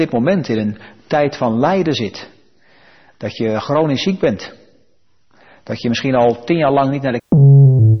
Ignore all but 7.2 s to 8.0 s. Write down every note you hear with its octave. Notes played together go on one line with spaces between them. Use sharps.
D#3
C#3
C3
A2